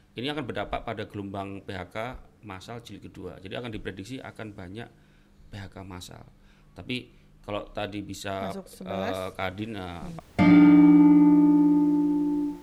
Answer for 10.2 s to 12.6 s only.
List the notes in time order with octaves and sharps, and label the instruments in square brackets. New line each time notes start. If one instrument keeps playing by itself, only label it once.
[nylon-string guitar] F3 D4 D#4 F5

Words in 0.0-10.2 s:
ini akan berdampak pada gelombang PHK massal jilid kedua. Jadi akan diprediksi akan banyak PHK massal. Tapi kalau tadi bisa uh, Kadin, uh, hmm.